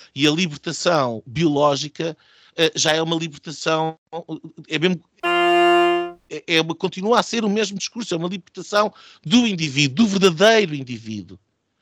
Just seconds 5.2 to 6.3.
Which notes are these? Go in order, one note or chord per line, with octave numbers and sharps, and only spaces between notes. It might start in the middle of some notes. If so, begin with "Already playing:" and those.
F3 F4